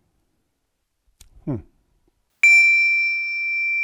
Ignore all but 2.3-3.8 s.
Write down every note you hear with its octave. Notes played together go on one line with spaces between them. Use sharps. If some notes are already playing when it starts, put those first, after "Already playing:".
D7